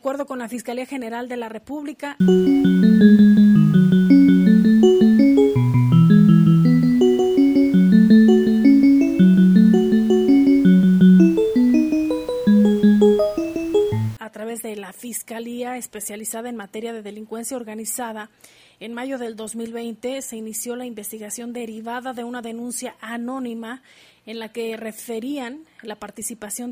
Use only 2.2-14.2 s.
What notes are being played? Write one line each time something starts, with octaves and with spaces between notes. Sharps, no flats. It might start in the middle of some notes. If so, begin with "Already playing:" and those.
Already playing: F#3
F#4
C#4
F#3
A3
G#3
G#3
G#3
D#3
F#3
F#3
C#4
F#3
A3
A3
F#4
A3
C#4
G#4
B2
B2
E3
G#3
E3
E3
B3
B3
F#4
F#4
C#4
C#4
F#3
A3
A3
F#4
A3
C#4
C#4
E4
F#3
F#3
A3
F#4
A3
F#4
C#4
C#4
F#3
F#3
F#3
E4
A4
B3
D#4
D#4
B4
B4
G#3
G#4
G#3
G#4
D#5
E4
E4
G#4
A2